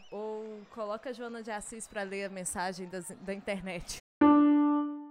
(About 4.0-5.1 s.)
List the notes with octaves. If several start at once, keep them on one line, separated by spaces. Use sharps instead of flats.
D4